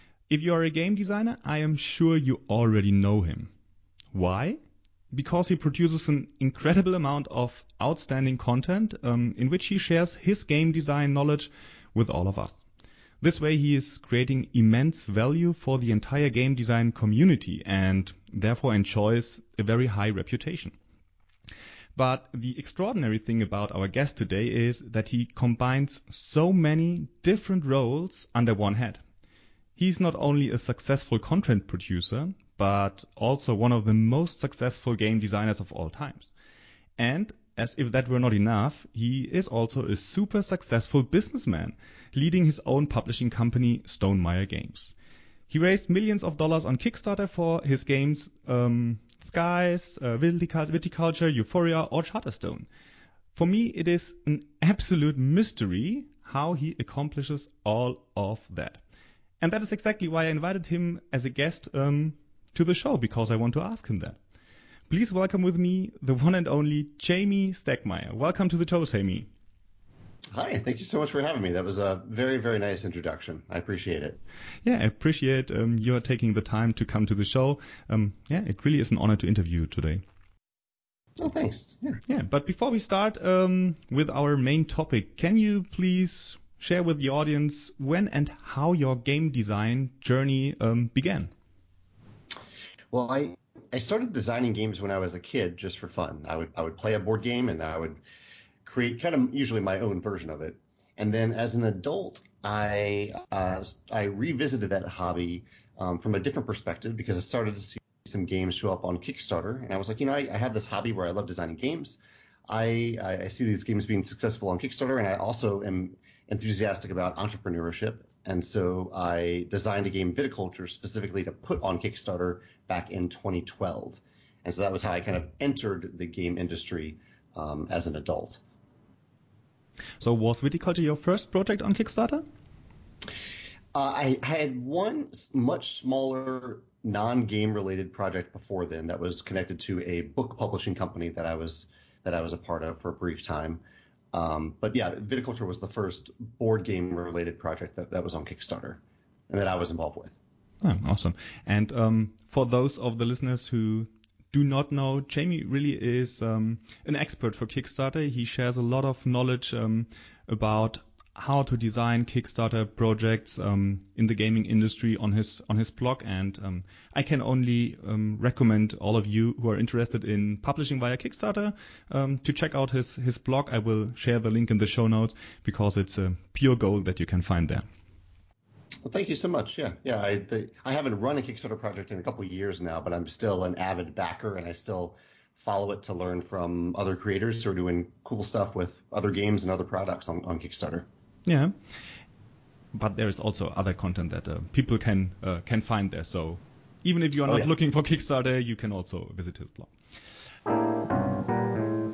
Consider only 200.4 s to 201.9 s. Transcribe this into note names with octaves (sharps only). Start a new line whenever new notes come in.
A2 A#3 D4 E4 G4 G#4
B1 G2 C3 C#4 F4 F#5
A#2 G3 B4 F#5 A#5
A2 G#3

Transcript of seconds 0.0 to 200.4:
If you are a game designer, I am sure you already know him. Why? Because he produces an incredible amount of outstanding content um, in which he shares his game design knowledge with all of us. This way he is creating immense value for the entire game design community and therefore enjoys a very high reputation. But the extraordinary thing about our guest today is that he combines so many different roles under one head. He's not only a successful content producer, but also one of the most successful game designers of all times. And as if that were not enough, he is also a super successful businessman, leading his own publishing company, Stonemaier Games. He raised millions of dollars on Kickstarter for his games um, Scythe, uh, Viticulture, Euphoria, or Charterstone. For me, it is an absolute mystery how he accomplishes all of that. And that is exactly why I invited him as a guest um, to the show, because I want to ask him that. Please welcome with me the one and only Jamey Stegmaier. Welcome to the show, Jamey. Hi, thank you so much for having me. That was a very, very nice introduction. I appreciate it. Yeah, I appreciate um, your taking the time to come to the show. Um, yeah, it really is an honor to interview you today. Oh, thanks. Yeah, yeah but before we start um, with our main topic, can you please share with the audience when and how your game design journey um, began? Well, I I started designing games when I was a kid, just for fun. I would I would play a board game and I would create kind of usually my own version of it. And then as an adult, I uh, I revisited that hobby um, from a different perspective because I started to see some games show up on Kickstarter, and I was like, you know, I, I have this hobby where I love designing games. I, I see these games being successful on Kickstarter, and I also am enthusiastic about entrepreneurship. And so I designed a game Viticulture specifically to put on Kickstarter back in 2012. And so that was how I kind of entered the game industry um, as an adult. So was Viticulture your first project on Kickstarter? Uh, I had one much smaller non-game related project before then that was connected to a book publishing company that I was that I was a part of for a brief time. Um, but yeah, Viticulture was the first board game related project that, that was on Kickstarter and that I was involved with. Oh, awesome. And um, for those of the listeners who do not know, Jamey really is um, an expert for Kickstarter. He shares a lot of knowledge um, about how to design Kickstarter projects um, in the gaming industry on his on his blog, and um, I can only um, recommend all of you who are interested in publishing via Kickstarter um, to check out his his blog. I will share the link in the show notes because it's a pure gold that you can find there. Well, thank you so much. Yeah, yeah. I the, I haven't run a Kickstarter project in a couple years now, but I'm still an avid backer, and I still follow it to learn from other creators who are doing cool stuff with other games and other products on, on Kickstarter. Yeah, but there is also other content that uh, people can uh, can find there. So even if you are oh, not yeah. looking for Kickstarter, you can also visit his blog.